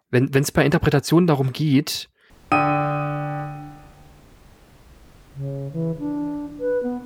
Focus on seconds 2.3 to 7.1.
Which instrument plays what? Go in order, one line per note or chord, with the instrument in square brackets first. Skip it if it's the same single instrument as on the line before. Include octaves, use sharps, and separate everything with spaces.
[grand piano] D3 G5 D#6 D#7
[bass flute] C#3
E3
D4
B4
B3